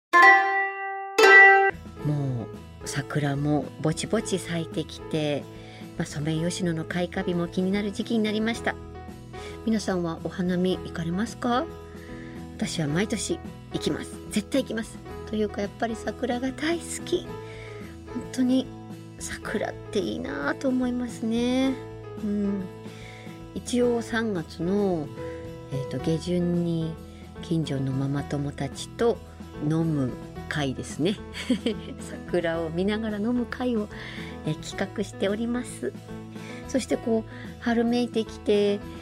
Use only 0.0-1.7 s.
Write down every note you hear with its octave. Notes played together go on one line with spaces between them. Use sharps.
F4
G4
A4
G4